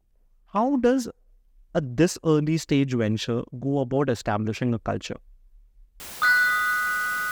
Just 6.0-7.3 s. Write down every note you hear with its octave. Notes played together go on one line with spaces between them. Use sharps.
D#6 F#6 B6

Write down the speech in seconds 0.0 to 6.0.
how does a this early stage venture go about establishing a culture?